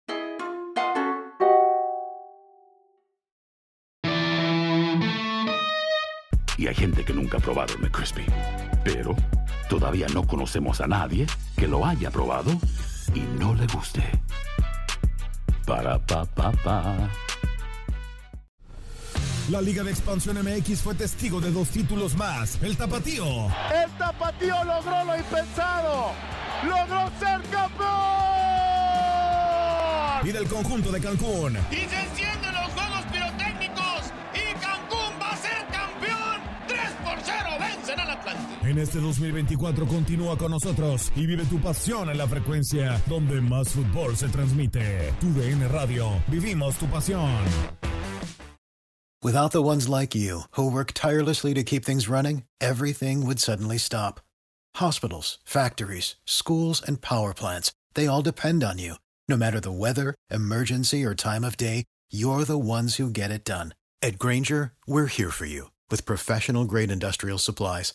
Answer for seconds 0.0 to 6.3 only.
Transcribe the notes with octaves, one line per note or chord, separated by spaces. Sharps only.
E4 G#4 D#5
F4
F4 D#5 F5 F#5
C#4 F#4 A4
F#4 G4 D#5 F#5
E3 D5
E3
A3
D#5